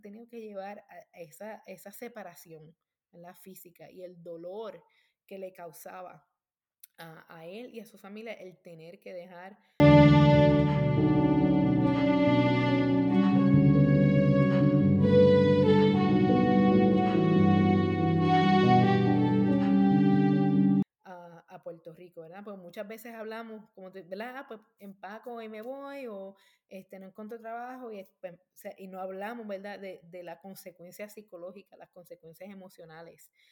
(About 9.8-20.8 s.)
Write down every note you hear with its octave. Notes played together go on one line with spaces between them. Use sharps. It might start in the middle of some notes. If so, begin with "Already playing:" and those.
Already playing: E1 D2 D3 D4
A3
D3
D2
F#3 D4
B2
B1
C#4
F#3
B2
C#4 D4
F#3
B2
F#4
C#4
F#3
G3 F#4
C#3
C#5
D2
B3
G3
C#3
F#3
D3
G2
A3 B4
F#3
D3
G3 A4
A2
F#4
B1
B3
G3
A2
G3 F#4
E3
G2
B3
G3
E3
D4 F#4
G3
B2
B2 G4
D4
A4
G3
C#4 G4
G3
D3
D3
C#4
G3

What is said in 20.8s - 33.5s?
a, Puerto Rico, ¿verdad? Porque muchas veces hablamos, como, ¿verdad? Ah, pues empaco y me voy, o este, no encuentro trabajo, y, pues, y no hablamos, ¿verdad? De, de las consecuencias psicológicas, las consecuencias emocionales